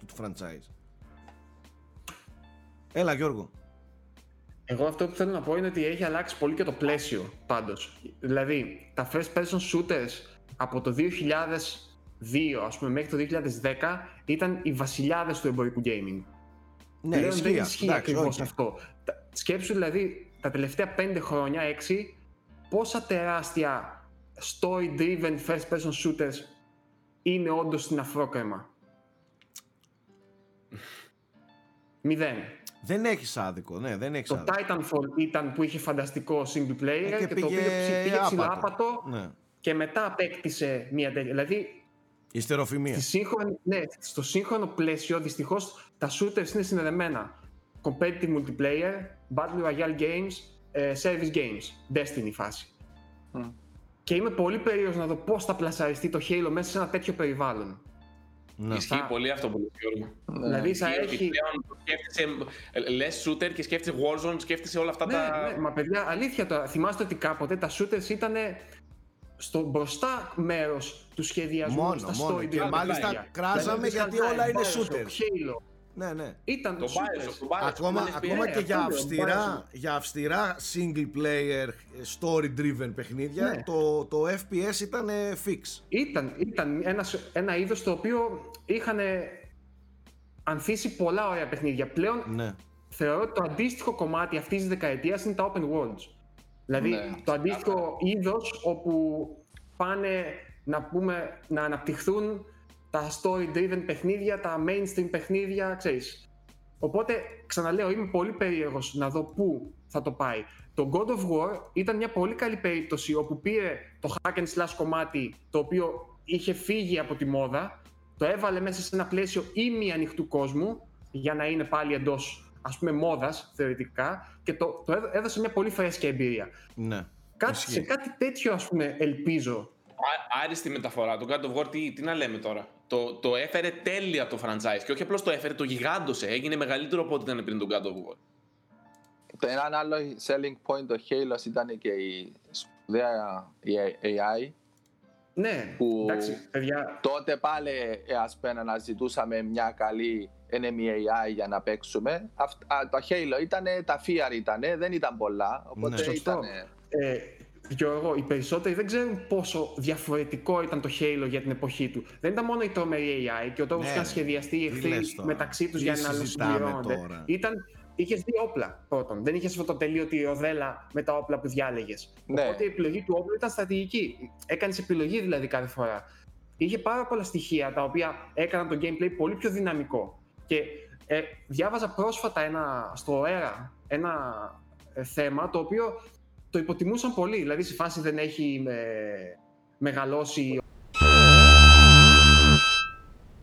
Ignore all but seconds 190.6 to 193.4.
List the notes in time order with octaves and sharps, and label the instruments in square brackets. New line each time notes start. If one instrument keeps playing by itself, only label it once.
[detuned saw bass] D2 [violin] E6 G6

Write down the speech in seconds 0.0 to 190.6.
του franchise. Έλα Γιώργο. Εγώ αυτό που θέλω να πω είναι ότι έχει αλλάξει πολύ και το πλαίσιο πάντως. Δηλαδή, τα first person shooters από το 2002 ας πούμε μέχρι το 2010 ήταν οι βασιλιάδες του εμπορικού gaming. Ναι, Πλέον δεν ισχύει. ισχύει Εντάξει, ακριβώς όχι. αυτό. Τα- Σκέψου δηλαδή τα τελευταία 5 χρόνια, 6, πόσα τεράστια story-driven first person shooters είναι όντως στην αφρόκρεμα; Μηδέν. Δεν έχεις άδικο, ναι, δεν έχεις Το άδικο. Titanfall ήταν που είχε φανταστικό single player Ε, και, και το οποίο πήγε πήγε ψηλά άπατο. άπατο Ναι. και μετά απέκτησε μια τέτοια. Δηλαδή, Ιστεροφημία. στη σύγχρονη, ναι, στο σύγχρονο πλαίσιο δυστυχώς τα shooters είναι συνδεδεμένα. Competitive multiplayer, Battle Royale games, ε, service games, Destiny φάση. Και είμαι πολύ περίεργος να δω πώς θα πλασαριστεί το Halo μέσα σε ένα τέτοιο περιβάλλον. Ναι. Ισχύει Θα- πολύ αυτό που λέει ο Γιώργο. Δηλαδή θα Ισχύει ότι έχει... πλέον σκέφτεσαι λες shooter και σκέφτεσαι Warzone, σκέφτεσαι όλα αυτά Ναι, τα... ναι, μα παιδιά, αλήθεια τώρα. Θυμάστε ότι κάποτε τα shooters ήταν στο μπροστά μέρος του σχεδιασμού Μόνο, στα μόνο. story Και driven μάλιστα παιχνίδια. κράζαμε Δηλαδή, γιατί όλα είναι Bioshock, shooters. Halo. ναι, ναι. Ήταν Το το Bioshock, shooters. το Bioshock, Ακόμα, το FPS. ακόμα και για αυτό λέω, αυστηρά, Bioshock. για αυστηρά single player story driven παιχνίδια Ναι. το, το FPS ήταν ε, fix. Ήταν, ήταν ένα, ένα είδος το οποίο είχαν ανθίσει πολλά ωραία παιχνίδια. Πλέον Ναι. θεωρώ ότι το αντίστοιχο κομμάτι αυτής της δεκαετίας είναι τα open worlds. Δηλαδή Ναι, το αντίστοιχο είδος όπου πάνε να, πούμε, να αναπτυχθούν τα story-driven παιχνίδια, τα mainstream παιχνίδια, ξέρεις. Οπότε, ξαναλέω, είμαι πολύ περίεργος να δω πού θα το πάει. Το God of War ήταν μια πολύ καλή περίπτωση όπου πήρε το hack and slash κομμάτι το οποίο είχε φύγει από τη μόδα, το έβαλε μέσα σε ένα πλαίσιο ήμι ανοιχτού κόσμου για να είναι πάλι εντός ας πούμε μόδας θεωρητικά και το, το έδω- έδωσε μια πολύ φρέσκια εμπειρία. ναι. Κάτι, Ισχύει. σε κάτι τέτοιο ας πούμε ελπίζω. Α- Άριστη μεταφορά. Το God of War, τι, τι να λέμε τώρα; Το, το έφερε τέλεια το franchise. Και όχι απλώς το έφερε, το γιγάντωσε. Έγινε μεγαλύτερο από ό,τι ήταν πριν το God of War. Το ένα άλλο selling point το Halo ήταν και η σπουδαία η AI. Ναι, Που- εντάξει παιδιά, Τότε πάλι ε, ας πούμε να ζητούσαμε μια καλή enemy AI για να παίξουμε. Αυτ, α, το Halo ήταν, τα fear ήταν, δεν ήταν πολλά. Οπότε Ναι. ήταν. Σωστό. Ε, Γιώργο, οι περισσότεροι δεν ξέρουν πόσο διαφορετικό ήταν το Halo για την εποχή του. Δεν ήταν μόνο η τρομερή AI και ο τρόπο Ναι, που είχαν σχεδιαστεί οι τι εχθροί λες τώρα; μεταξύ τους Τι για να συζητάμε συμπληρώνονται. τώρα; Ήταν, είχες δύο όπλα πρώτον. Δεν είχες αυτό το τελείωτη ροδέλα με τα όπλα που διάλεγες. Ναι. Οπότε η επιλογή του όπλου ήταν στρατηγική. Έκανες επιλογή δηλαδή κάθε φορά. Είχε πάρα πολλά στοιχεία τα οποία έκαναν το gameplay πολύ πιο δυναμικό. Και ε, διάβαζα πρόσφατα ένα, στο ΕΡΑ ένα ε, θέμα το οποίο το υποτιμούσαν πολύ. Δηλαδή, στη φάση δεν έχει ε, μεγαλώσει